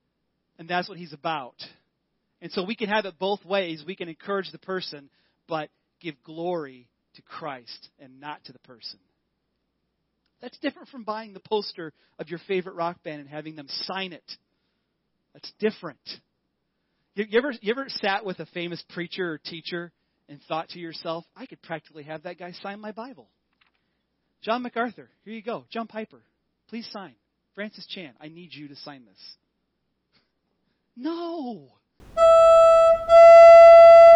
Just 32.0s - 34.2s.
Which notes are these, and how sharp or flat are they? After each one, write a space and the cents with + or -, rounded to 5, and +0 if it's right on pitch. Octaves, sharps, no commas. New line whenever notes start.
E5 +0
E5 +30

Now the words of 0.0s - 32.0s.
And that's what he's about. And so we can have it both ways. We can encourage the person, but give glory to Christ and not to the person. That's different from buying the poster of your favorite rock band and having them sign it. That's different. You, ever, you ever sat with a famous preacher or teacher and thought to yourself, I could practically have that guy sign my Bible? John MacArthur, here you go. John Piper, please sign. Francis Chan, I need you to sign this. No.